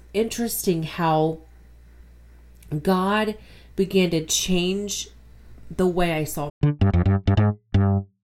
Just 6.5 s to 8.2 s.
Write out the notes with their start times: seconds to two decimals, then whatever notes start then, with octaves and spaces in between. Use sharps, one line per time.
6.63 D3
6.81 G2
6.94 F2
7.06 G2
7.27 G2
7.37 G#2
7.74 G2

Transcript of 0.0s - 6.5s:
interesting how God began to change the way I saw